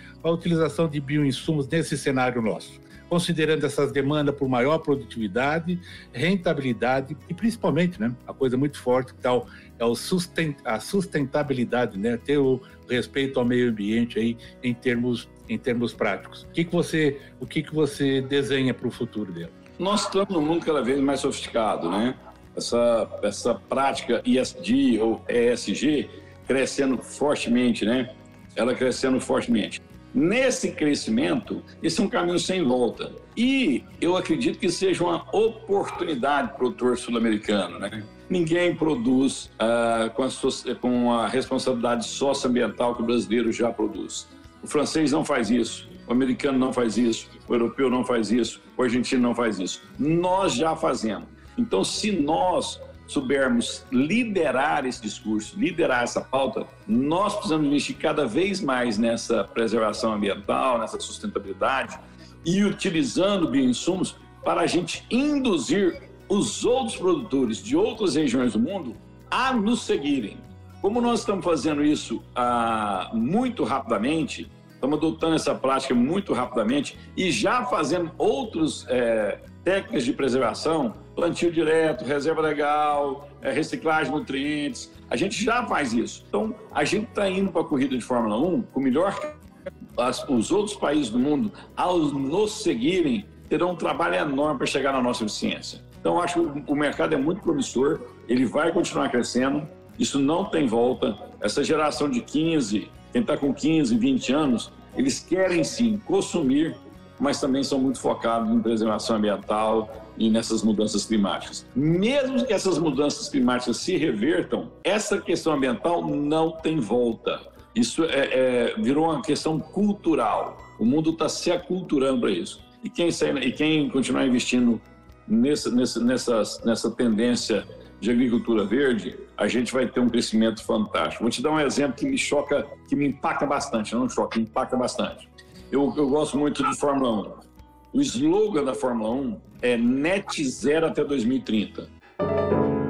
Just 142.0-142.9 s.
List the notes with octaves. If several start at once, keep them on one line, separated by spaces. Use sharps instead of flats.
F#2 D3 G#3 D5
E5
D5
D2 C#3 E3 A3 B4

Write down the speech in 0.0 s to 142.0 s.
para a utilização de bioinsumos nesse cenário nosso? considerando essas demandas por maior produtividade, rentabilidade e principalmente, né, a coisa muito forte que tal é o sustent, a sustentabilidade, né, ter o respeito ao meio ambiente aí em termos em termos práticos. O que, que você o que, que você desenha para o futuro dele? Nós estamos num mundo cada vez mais sofisticado, né? Essa essa prática ISD ou ESG crescendo fortemente, né? Ela crescendo fortemente. Nesse crescimento, esse é um caminho sem volta. E eu acredito que seja uma oportunidade para o produtor sul-americano. Né? Ninguém produz uh, com, a, com a responsabilidade socioambiental que o brasileiro já produz. O francês não faz isso, o americano não faz isso, o europeu não faz isso, o argentino não faz isso. Nós já fazemos. Então, se nós soubermos liderar esse discurso, liderar essa pauta, nós precisamos investir cada vez mais nessa preservação ambiental, nessa sustentabilidade e utilizando bioinsumos para a gente induzir os outros produtores de outras regiões do mundo a nos seguirem. Como nós estamos fazendo isso ah, muito rapidamente, estamos adotando essa prática muito rapidamente e já fazendo outros é, técnicas de preservação, plantio direto, reserva legal, é, reciclagem de nutrientes. A gente já faz isso. Então, a gente está indo para a corrida de Fórmula 1 com o melhor. As, os outros países do mundo, ao nos seguirem, terão um trabalho enorme para chegar na nossa eficiência. Então, acho que o mercado é muito promissor, ele vai continuar crescendo, isso não tem volta. Essa geração de 15, quem está com 15, 20 anos, eles querem sim consumir mas também são muito focados em preservação ambiental e nessas mudanças climáticas. Mesmo que essas mudanças climáticas se revertam, essa questão ambiental não tem volta. Isso é, é virou uma questão cultural. O mundo está se aculturando para isso. E quem, e quem continuar investindo nessa, nessa, nessa, nessa tendência de agricultura verde, a gente vai ter um crescimento fantástico. Vou te dar um exemplo que me choca, que me impacta bastante, não choca, me impacta bastante. Eu, eu gosto muito de Fórmula 1. O slogan da Fórmula 1 é net zero até 2030.